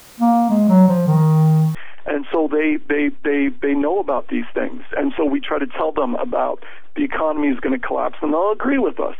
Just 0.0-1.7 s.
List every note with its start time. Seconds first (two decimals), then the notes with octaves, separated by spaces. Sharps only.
0.20 A#3
0.49 G#3
0.69 F#3
0.88 F3
1.07 D#3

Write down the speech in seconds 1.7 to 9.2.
and so they they they they know about these things. And so we try to tell them about the economy is going to collapse and they'll agree with us.